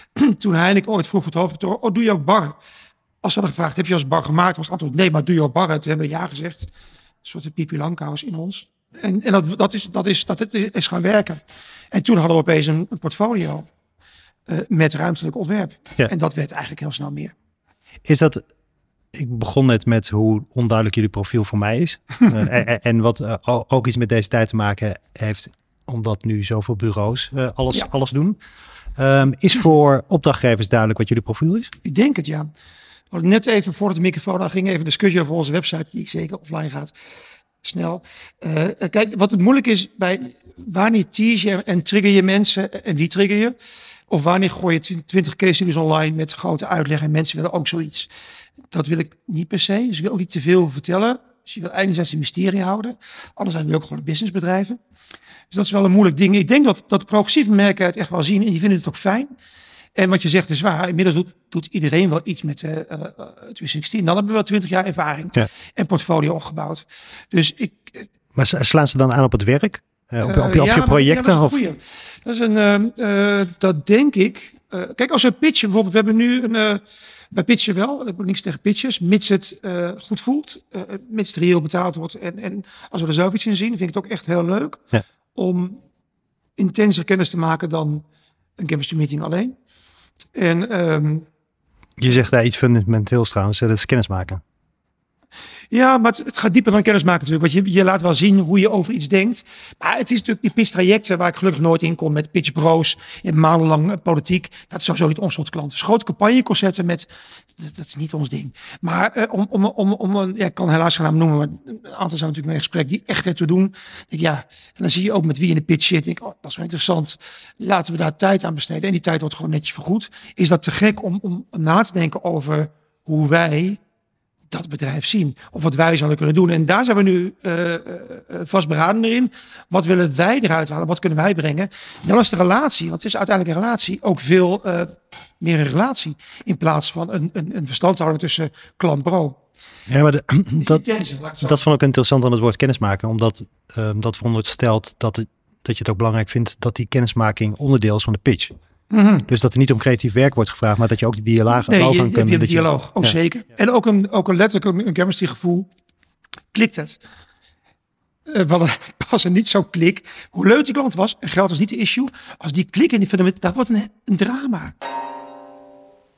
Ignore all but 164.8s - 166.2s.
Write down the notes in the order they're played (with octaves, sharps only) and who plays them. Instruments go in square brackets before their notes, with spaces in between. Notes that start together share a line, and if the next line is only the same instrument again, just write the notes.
[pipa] C#3 G3 C4 A#5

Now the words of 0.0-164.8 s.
Toen Heineken ooit vroeg voor het hoofdkantoor, oh, doe je ook bar? Als ze hadden gevraagd, heb je als bar gemaakt? Was het antwoord, nee, maar doe je bar? Toen hebben we ja gezegd. Een soort Pipi Langkous in ons. En, en dat, dat, is, dat, is, dat is gaan werken. En toen hadden we opeens een, een portfolio uh, met ruimtelijk ontwerp. Ja. En dat werd eigenlijk heel snel meer. Is dat, ik begon net met hoe onduidelijk jullie profiel voor mij is. uh, en, en, wat uh, ook iets met deze tijd te maken heeft, omdat nu zoveel bureaus alles, ja. alles doen. Um, is voor opdrachtgevers duidelijk wat jullie profiel is? Ik denk het, ja. We net even voordat de microfoon aan ging, even discussie over onze website, die zeker offline gaat snel. Uh, kijk, wat het moeilijk is bij wanneer tease je en trigger je mensen en wie trigger je? Of wanneer gooi je 20 case studies online met grote uitleg en mensen willen ook zoiets. Dat wil ik niet per se. Dus ik wil ook niet te veel vertellen. Dus je wil enerzijds een mysterie houden. Anderzijds wil je ook gewoon businessbedrijven. Dus dat is wel een moeilijk ding. Ik denk dat, dat progressieve merken het echt wel zien en die vinden het ook fijn. En wat je zegt is waar. Inmiddels doet, doet iedereen wel iets met uh, uh, 316. Dan hebben we wel 20 jaar ervaring ja. en portfolio opgebouwd. Dus ik. Maar slaan ze dan aan op het werk? Uh, op, op, op, ja, je projecten? Ja, dat, is dat is een. dat denk ik. kijk, als we pitchen, bijvoorbeeld, we hebben nu een. bij pitchen wel, ik heb niks tegen pitches, mits het goed voelt, mits het reëel betaald wordt. En, en als we er zelf iets in zien, vind ik het ook echt heel leuk ja. om intenser kennis te maken dan een chemistry meeting alleen. En, um, je zegt daar iets fundamenteels trouwens, dat is kennismaken. Ja, maar het, gaat dieper dan kennismaken natuurlijk. Want je, je laat wel zien hoe je over iets denkt. Maar het is natuurlijk die pitch-trajecten waar ik gelukkig nooit in kom. Met pitchbureaus, in maandenlang politiek. Dat is sowieso niet ons soort klanten. Dus grote campagneconcepten met, dat, is niet ons ding. Maar uh, om, om, om, om een, ja, ik kan helaas geen naam noemen. Maar een aantal zijn natuurlijk in gesprek die echt ertoe doen. Denk ja, en dan zie je ook met wie in de pitch zit. Ik, oh, dat is wel interessant. Laten we daar tijd aan besteden. En die tijd wordt gewoon netjes vergoed. Is dat te gek om, om na te denken over hoe wij dat bedrijf zien. Of wat wij zouden kunnen doen. En daar zijn we nu uh, vastberaden in. Wat willen wij eruit halen? Wat kunnen wij brengen? Dan is de relatie, want het is uiteindelijk een relatie, ook veel uh, meer een relatie. In plaats van een, een, een verstandhouding tussen klant-pro. Ja, maar de, dat, dat vond ik interessant aan het woord kennismaken. Omdat uh, dat veronderstelt dat, het, dat je het ook belangrijk vindt dat die kennismaking onderdeel is van de pitch. Mm -hmm. Dus dat er niet om creatief werk wordt gevraagd, maar dat je ook die dialoog nee, aan kan je, je dialoog, ook ja. zeker. En ook een, ook een letterlijk een chemistry gevoel. Klikt het? Uh, pas een niet zo klik. Hoe leuk die klant was, en geld was niet de issue. Als die klik in die fundament, dat wordt een, een drama.